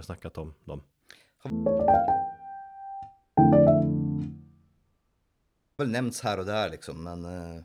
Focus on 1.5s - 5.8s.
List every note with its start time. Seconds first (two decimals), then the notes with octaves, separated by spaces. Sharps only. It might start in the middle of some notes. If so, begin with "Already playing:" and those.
Already playing: E2 E3 A3
1.66 C#5
1.79 D5
1.88 G5
1.94 F5
2.08 G5
3.37 F2 D3 A3 E4 G5
3.53 D5
3.67 E5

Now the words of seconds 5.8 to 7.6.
väl nämnts här och där liksom, men... eh,